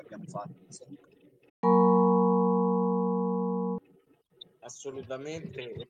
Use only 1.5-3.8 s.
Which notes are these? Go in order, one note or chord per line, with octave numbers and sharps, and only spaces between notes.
F#3 A#3 A#4 G#5 B5 C#6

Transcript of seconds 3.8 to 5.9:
Assolutamente, e